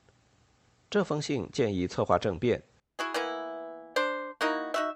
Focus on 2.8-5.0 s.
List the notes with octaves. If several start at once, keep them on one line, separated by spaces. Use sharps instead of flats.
E4 F#4 G#4
E3 A#3 B3 E4
D4 C5
A#3 D#4 E4 F#4
D#4 F#4 E5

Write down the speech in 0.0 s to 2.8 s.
这封信建议策划政变，